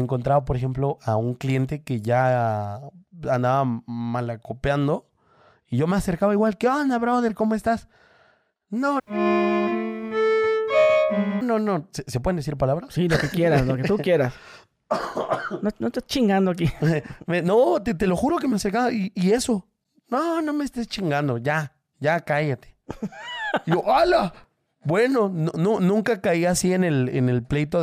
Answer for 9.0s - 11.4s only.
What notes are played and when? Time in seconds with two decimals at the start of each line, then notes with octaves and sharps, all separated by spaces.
9.10 G#3 F4
9.70 A3
10.12 A4
10.69 C#5 D#5
11.09 G3 G#3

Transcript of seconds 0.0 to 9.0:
encontraba, por ejemplo, a un cliente que ya andaba malacopeando y yo me acercaba igual, ¿qué onda, brother? ¿Cómo estás? No,